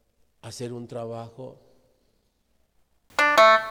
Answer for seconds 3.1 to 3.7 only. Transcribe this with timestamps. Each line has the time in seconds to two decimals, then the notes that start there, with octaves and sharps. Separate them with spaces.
3.19 D4
3.38 A3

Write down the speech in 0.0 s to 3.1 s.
a hacer un trabajo,